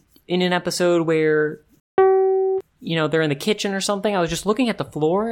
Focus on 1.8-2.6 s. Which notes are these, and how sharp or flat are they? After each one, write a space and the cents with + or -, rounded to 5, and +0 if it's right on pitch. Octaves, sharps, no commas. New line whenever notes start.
G4 -45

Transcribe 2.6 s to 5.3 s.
you know they're in the kitchen or something, I was just looking at the floor